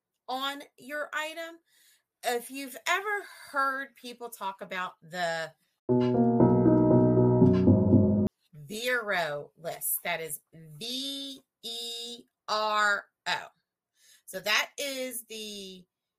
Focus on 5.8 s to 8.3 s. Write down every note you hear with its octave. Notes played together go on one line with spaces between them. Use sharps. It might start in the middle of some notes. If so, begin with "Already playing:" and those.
B2
A#3
B1
D#4
B1
B2
F#2
G#1
G#1